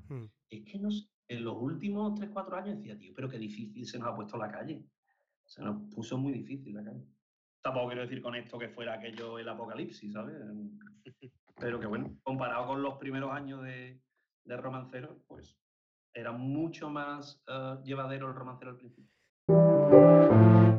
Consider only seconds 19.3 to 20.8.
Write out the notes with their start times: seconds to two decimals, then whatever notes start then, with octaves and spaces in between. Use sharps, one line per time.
19.49 E3 G3
19.75 D3
19.88 D4 G4 C5
20.02 E3
20.30 A2 F3